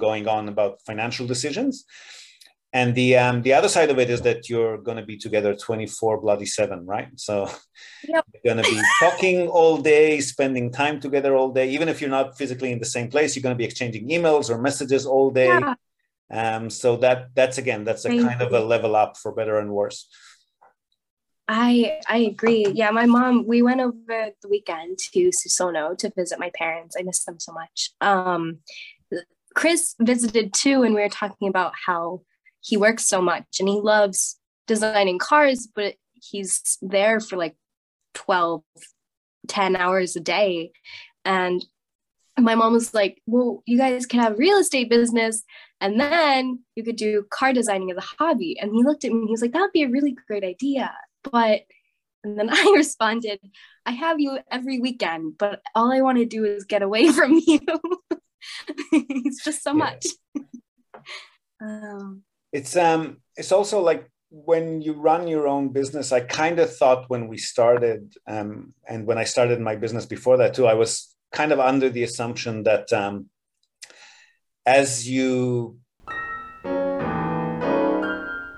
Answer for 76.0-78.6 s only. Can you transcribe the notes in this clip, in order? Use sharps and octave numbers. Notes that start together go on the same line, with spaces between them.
E6 A#6
F#3 C#4
D#2 A2 E3
G3 A3 C#4 D#4 F4 B4
F6 G6